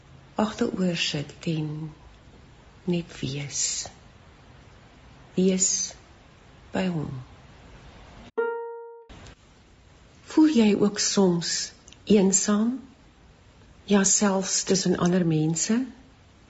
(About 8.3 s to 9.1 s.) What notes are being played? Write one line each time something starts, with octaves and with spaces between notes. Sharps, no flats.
A#4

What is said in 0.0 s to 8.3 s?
Agteroor sit en net wees. Wees by hom.